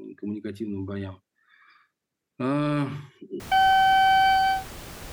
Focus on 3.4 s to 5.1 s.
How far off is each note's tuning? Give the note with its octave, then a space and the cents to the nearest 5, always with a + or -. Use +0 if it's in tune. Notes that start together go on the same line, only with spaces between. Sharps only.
G5 -35